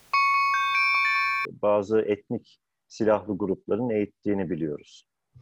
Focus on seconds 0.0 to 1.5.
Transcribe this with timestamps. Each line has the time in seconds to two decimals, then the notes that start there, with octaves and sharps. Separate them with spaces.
0.13 C#6 C#7
0.34 C#6
0.54 G6
0.74 G6 D7
0.95 C#6
1.05 A6
1.15 C#6